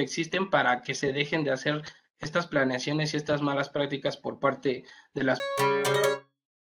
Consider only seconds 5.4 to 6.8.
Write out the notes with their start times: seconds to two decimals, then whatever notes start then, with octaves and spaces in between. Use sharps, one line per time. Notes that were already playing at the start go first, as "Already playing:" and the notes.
Already playing: C#5
5.58 C#3 G3
5.85 C#3 G3 C5
5.94 D#5
6.04 C#5